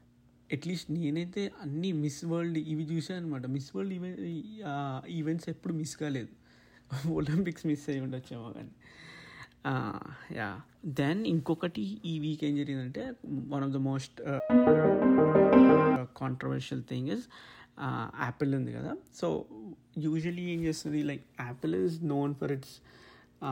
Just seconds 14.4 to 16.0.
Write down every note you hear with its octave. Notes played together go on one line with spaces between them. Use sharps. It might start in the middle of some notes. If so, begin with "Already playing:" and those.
Already playing: D#5
B3
D#3
G3
C4
D#3
G3
C4
D#3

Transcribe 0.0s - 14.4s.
అట్లీస్ట్ నేనైతే అన్ని మిస్ వరల్డ్ ఇవి చూసాను అనమాట మిస్ వరల్డ్ ఈవెంట్ ఈవెంట్స్ ఎప్పుడు మిస్ కాలేదు. ఒలింపిక్స్ మిస్ అయ్యి ఉండొచ్చేమో కానీ యా. దెన్ ఇంకొకటి ఈ వీక్ ఏం జరిగిందంటే one of the most